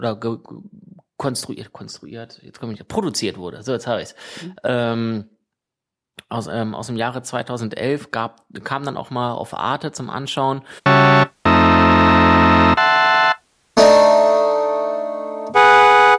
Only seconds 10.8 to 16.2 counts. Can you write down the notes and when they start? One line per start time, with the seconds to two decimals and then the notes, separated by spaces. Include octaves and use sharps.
10.86 C#3 G3 F#4 C#5 E5 A5
11.45 F2 A3 C4 D#4 E5 A#5
12.77 E5 F#5 A5 C6
13.77 A3 D4 D#4
15.55 G#4 B4 F#5